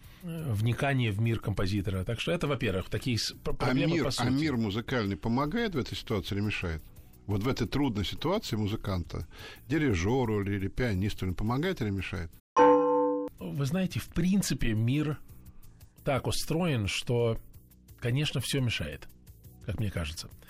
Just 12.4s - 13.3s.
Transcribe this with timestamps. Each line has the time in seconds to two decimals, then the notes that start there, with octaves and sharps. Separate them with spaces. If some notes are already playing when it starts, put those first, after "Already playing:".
12.57 D4 B4 A5 C6